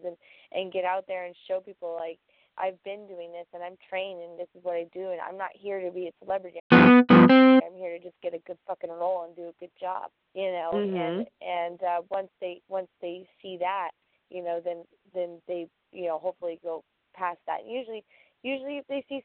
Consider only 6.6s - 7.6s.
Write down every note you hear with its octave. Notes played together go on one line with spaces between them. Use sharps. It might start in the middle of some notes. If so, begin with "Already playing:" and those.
G2 F3 B3
G2 F3 B3
C4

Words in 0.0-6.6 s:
and and get out there and show people like I've been doing this and I'm trained and this is what I do and I'm not here to be a celebrity.